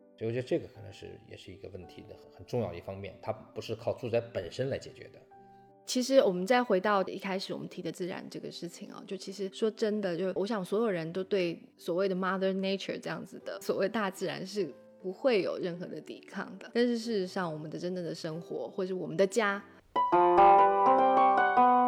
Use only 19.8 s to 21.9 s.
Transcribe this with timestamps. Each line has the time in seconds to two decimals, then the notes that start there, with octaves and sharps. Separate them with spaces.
19.96 B5
20.12 F3
20.37 G3
20.58 B4
20.86 C4
20.98 G5
21.17 C#6
21.37 F#5
21.57 B3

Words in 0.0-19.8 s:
所以我觉得这个可能是也是一个问题的很很重要的一方面，它不是靠住宅本身来解决的。其实我们再回到一开始我们提的自然这个事情啊，就其实说真的，就我想所有人都对所谓的 Mother Nature 这样子的所谓大自然是不会有任何的抵抗的。但是事实上，我们的真正的生活或者我们的家，